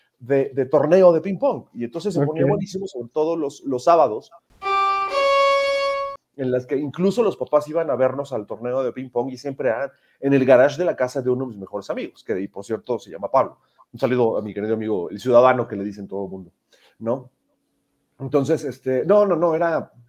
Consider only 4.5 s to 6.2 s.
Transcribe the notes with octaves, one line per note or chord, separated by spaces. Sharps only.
G4
C#5